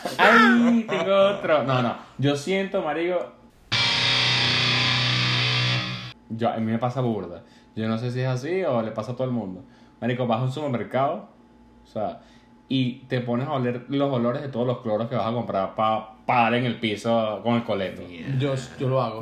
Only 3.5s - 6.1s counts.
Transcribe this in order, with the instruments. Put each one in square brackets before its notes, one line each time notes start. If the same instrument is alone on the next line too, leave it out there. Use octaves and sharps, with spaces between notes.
[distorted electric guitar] B1 A#4